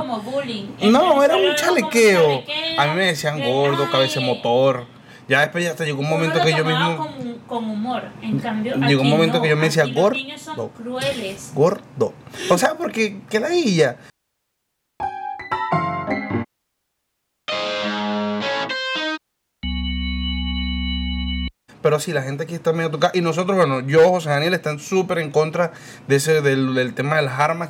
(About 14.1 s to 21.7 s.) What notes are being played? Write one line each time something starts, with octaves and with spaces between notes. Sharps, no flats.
G5 G#5
B6
A5 B5 E6 A#6
F#1 E3 F5 C6 C#7
G#3 C4 C#4 G5 B6 C7
G2 A#2
C5 D#5
G#2
A2 C#4
C5
D#4
C#2 F#3 B3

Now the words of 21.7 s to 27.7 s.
Pero sí, la gente aquí está medio tocada. Y nosotros, bueno, yo, José Daniel, están súper en contra de ese, del, del tema de las armas.